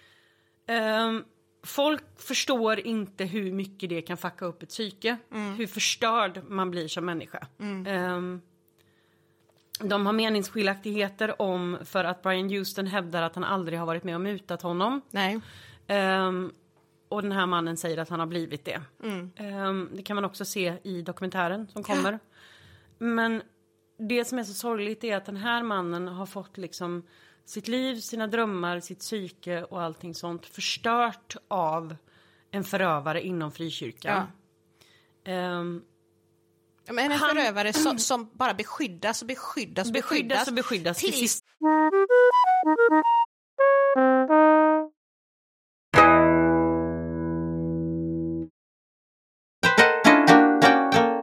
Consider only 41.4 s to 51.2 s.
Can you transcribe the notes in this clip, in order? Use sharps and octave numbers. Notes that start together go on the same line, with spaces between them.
D#4
G4
B4
B5
F#5
D#4
A#4
D#4
A#5
C#5
C4
D#4
E2 E3 D#5
B4 C5 G5
A4 A#4 C5 D#5 F#5
C#4 D4 E4 F4 A4 D#5
A#3 D4 F#4 G4
A#3 C#4 F#4 D5 F#5 G5
A#3 A4 G5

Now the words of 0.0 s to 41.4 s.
Ehm, folk förstår inte hur mycket det kan fucka upp ett psyke. Hur förstörd man blir som människa. Ehm, de har meningsskiljaktigheter om för att Brian Houston hävdar att han aldrig har varit med och mutat honom. Nej. Ehm, och den här mannen säger att han har blivit det. Ehm, det kan man också se i dokumentären som kommer. Men det som är så sorgligt är att den här mannen har fått liksom sitt liv, sina drömmar, sitt psyke och allting sånt förstört av en förövare inom frikyrkan. Ehm, Ja, Men en Han- förövare som, som bara beskyddas och beskyddas och Beskyddas beskyddas, och beskyddas till tills sist.